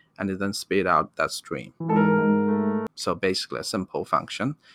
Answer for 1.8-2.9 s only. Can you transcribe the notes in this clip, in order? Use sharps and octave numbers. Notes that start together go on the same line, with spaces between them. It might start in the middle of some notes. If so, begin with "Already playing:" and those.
Already playing: E3
G#2 A4
A#4
G#2
A3